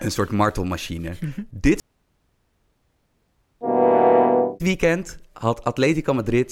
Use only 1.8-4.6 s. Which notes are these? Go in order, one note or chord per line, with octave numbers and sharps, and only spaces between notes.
G2 B2 E3 A#3 B3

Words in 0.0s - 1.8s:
Een soort martelmachine. Dit